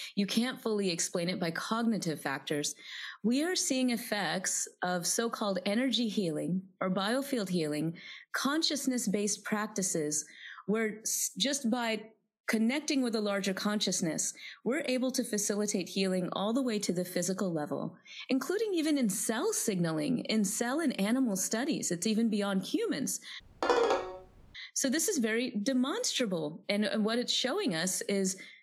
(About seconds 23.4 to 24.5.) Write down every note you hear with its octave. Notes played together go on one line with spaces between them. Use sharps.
F4
B4
A#3
G#4
F#3